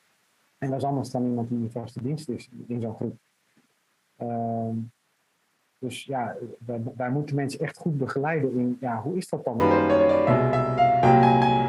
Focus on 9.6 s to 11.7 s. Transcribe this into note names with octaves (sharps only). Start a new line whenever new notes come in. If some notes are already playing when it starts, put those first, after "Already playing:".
Already playing: F#2 D#3 G3 A#3 B4
C5
C#5
C#5
D5
C2 B2 G#3 E5
E5
F5
C2 A#2 F#3 A#3 G5
G#5
G#5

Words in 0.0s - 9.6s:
En dat is anders dan iemand die in vaste dienst is in zo'n groep. Ehm, dus ja, wij, wij, moeten mensen echt goed begeleiden in ja, hoe is dat dan